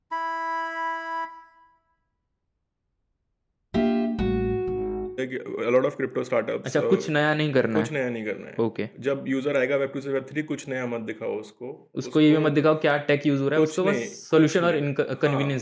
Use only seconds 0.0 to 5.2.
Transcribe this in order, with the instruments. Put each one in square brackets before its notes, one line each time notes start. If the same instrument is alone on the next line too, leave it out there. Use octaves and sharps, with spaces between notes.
[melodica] E4 B5
[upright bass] A#3 D4 [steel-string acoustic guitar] F4 G4 E5
[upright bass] A1 G3 [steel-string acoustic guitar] F#4
[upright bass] G#1